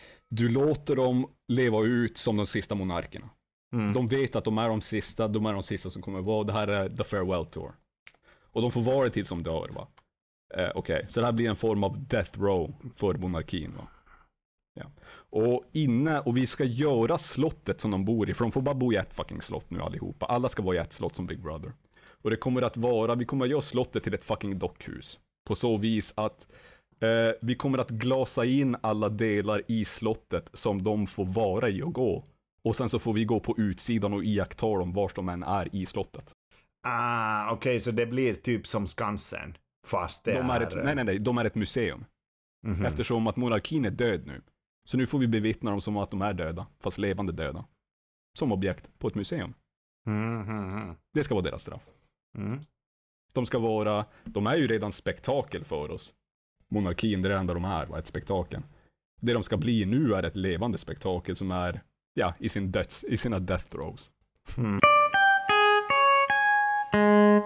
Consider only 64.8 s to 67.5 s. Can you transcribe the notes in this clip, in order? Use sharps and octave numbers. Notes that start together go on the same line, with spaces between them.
D5
G5
G#4
C#5
G#5
G#3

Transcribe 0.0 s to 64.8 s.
Du låter dem leva ut som de sista monarkerna. Mm. De vet att de är de sista, de är de sista som kommer vara. Det här är the farewell tour. Och de får vara det tills de dör. Va? Eh, Okej, så det här blir en form av death row för monarkin. Va? Ja. Och inne, och vi ska göra slottet som de bor i, för de får bara bo i ett fucking slott nu allihopa. Alla ska vara i ett slott som Big Brother. Och det kommer att vara, vi kommer att göra slottet till ett fucking dockhus. På så vis att eh, vi kommer att glasa in alla delar i slottet som de får vara i och gå. Och sen så får vi gå på utsidan och iaktta dem vars de än är i slottet. Ah, okej, så det blir typ som Skansen. Fast det De är ett, nej, nej, nej, de är ett museum. Mhm. Eftersom att monarkin är död nu. Så nu får vi bevittna dem som att de är döda, fast levande döda. Som objekt på ett museum. Mm, mm, mm. Det ska vara deras straff. Mm. De ska vara, de är ju redan spektakel för oss. Monarkin, det är det enda de är, va? ett spektakel. Det de ska bli nu är ett levande spektakel som är, ja, i, sin döds, i sina death throws. Vi Mm.